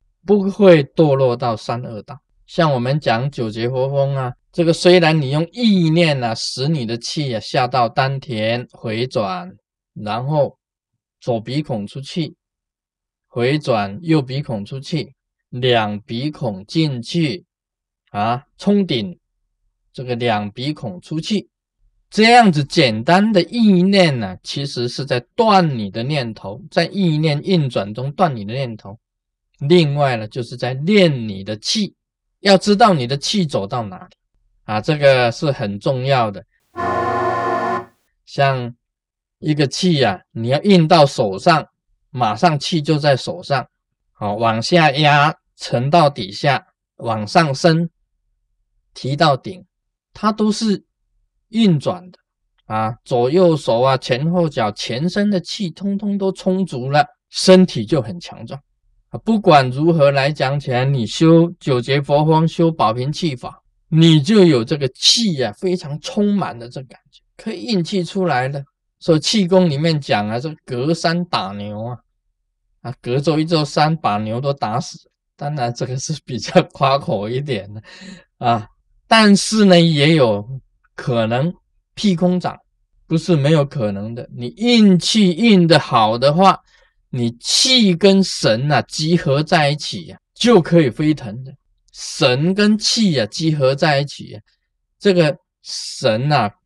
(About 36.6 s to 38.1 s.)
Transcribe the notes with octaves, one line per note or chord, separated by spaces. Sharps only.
F#2 A#2 B3 F4 F#4